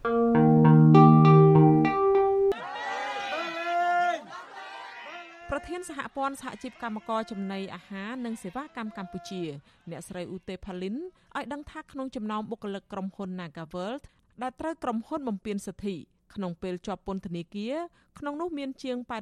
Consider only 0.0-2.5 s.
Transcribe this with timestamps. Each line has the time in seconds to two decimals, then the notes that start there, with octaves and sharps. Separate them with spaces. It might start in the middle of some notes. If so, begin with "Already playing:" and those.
0.05 A#3
0.35 D#3
0.65 D#3
0.94 G4
1.25 G4
1.55 D#3
1.85 G4
2.15 G4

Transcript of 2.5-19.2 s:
ប្រធានសហព័ន្ធសហជីពកម្មករចំណីអាហារនិងសេវាកម្មកម្ពុជា អ្នកស្រីឧទេផាលីនឲ្យដឹងថាក្នុងចំណោមបុគ្គលិកក្រុមហ៊ុន Nagaworld ដែលត្រូវក្រុមហ៊ុនបំពេញសិទ្ធិក្នុងពេលជាប់ពន្ធនាគារក្នុងនោះមានជាង